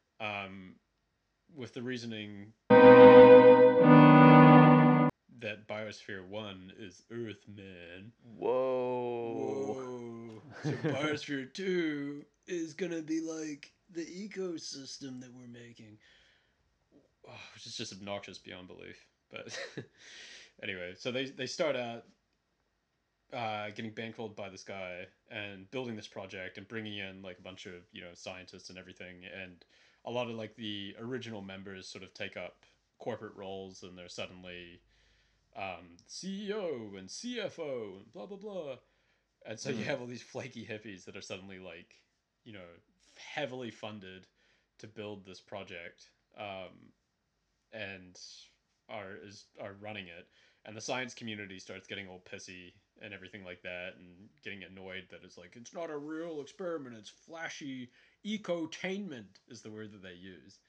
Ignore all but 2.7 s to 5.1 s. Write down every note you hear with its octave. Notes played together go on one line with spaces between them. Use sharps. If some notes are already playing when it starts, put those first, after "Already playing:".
Already playing: B2 G#3 C4 D#4 B4
D#3 F#3 B3 D4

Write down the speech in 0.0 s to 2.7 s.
um, with the reasoning